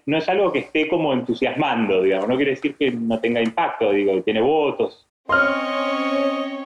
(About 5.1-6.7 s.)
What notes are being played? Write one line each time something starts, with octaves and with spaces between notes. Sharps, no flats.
C4 C#4 C#5 D#5 C6 F6